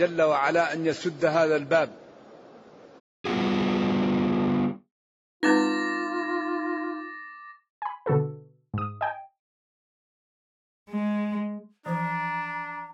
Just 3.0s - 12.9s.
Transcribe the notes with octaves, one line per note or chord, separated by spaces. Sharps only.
G3 B3 F4 F#4 G#4
G#3 C4 D#4 F4 B4 D6 A6 A#6
G#5 B5
B2 D3 F#4 A4 B4
G#2 D#6
D#5 G5 G#5
G#3
E3 F3 D4 C5 A#5